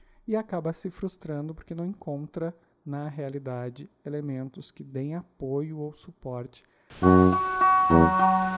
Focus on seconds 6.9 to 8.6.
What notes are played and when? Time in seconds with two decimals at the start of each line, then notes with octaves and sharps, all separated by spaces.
7.02 F#2 F#4
7.32 F#4
7.61 F#4
7.90 E2 F#3
8.19 F#3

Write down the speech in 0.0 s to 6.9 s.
e acaba se frustrando porque não encontra na realidade elementos que deem apoio ou suporte